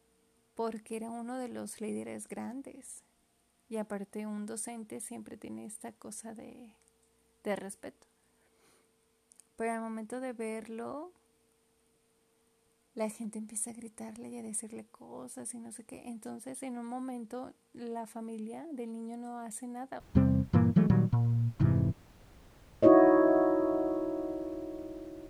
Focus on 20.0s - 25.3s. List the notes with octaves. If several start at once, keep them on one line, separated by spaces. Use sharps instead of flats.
E2 C3 G3 C4
G2 A#2 E3 A#3
E3 F#3 G#3 A3
A#2 D#3 F#3 G3
A#2
F1 G#2 C3 E3
D#4 E4 F#4 C#5 D#5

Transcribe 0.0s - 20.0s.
porque era uno de los líderes grandes. Y aparte un docente siempre tiene esta cosa de, de respeto. Pero al momento de verlo, la gente empieza a gritarle y a decirle cosas y no sé qué. Entonces, en un momento, la familia del niño no hace nada.